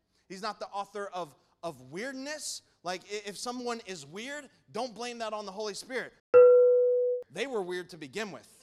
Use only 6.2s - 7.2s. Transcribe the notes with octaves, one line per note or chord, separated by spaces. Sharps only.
B4